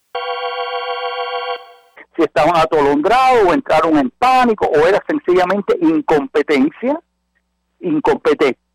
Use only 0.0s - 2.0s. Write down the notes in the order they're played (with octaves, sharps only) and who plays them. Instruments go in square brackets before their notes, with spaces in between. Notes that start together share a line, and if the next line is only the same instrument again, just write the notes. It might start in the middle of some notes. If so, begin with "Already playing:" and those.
[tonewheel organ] B4 F5 G5 C#6